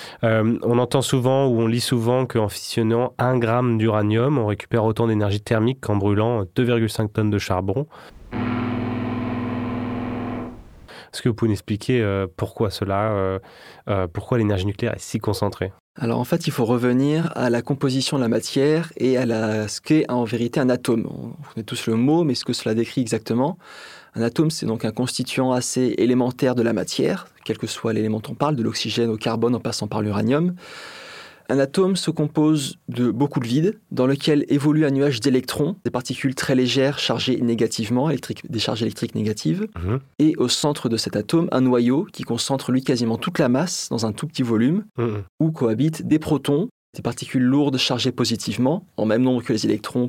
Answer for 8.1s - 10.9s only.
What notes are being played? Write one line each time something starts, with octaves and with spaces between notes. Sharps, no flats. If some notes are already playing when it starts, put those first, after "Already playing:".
G#2 B2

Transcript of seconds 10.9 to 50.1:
Est-ce que vous pouvez nous expliquer euh, pourquoi cela, euh, euh, pourquoi l'énergie nucléaire est si concentrée? Alors en fait, il faut revenir à la composition de la matière et à ce qu'est en vérité un atome. On connaît tous le mot, mais ce que cela décrit exactement. Un atome, c'est donc un constituant assez élémentaire de la matière, quel que soit l'élément dont on parle, de l'oxygène au carbone en passant par l'uranium. Un atome se compose de beaucoup de vide dans lequel évolue un nuage d'électrons, des particules très légères chargées négativement, des charges électriques négatives. Mhm. Et au centre de cet atome, un noyau qui concentre lui quasiment toute la masse dans un tout petit volume, mhm. où cohabitent des protons, des particules lourdes chargées positivement, en même nombre que les électrons